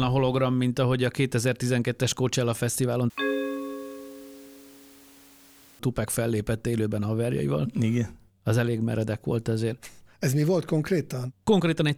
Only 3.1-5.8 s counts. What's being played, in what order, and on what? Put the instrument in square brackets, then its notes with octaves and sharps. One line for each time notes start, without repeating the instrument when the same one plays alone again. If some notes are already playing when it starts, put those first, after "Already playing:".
[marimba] C#4 G#4 C5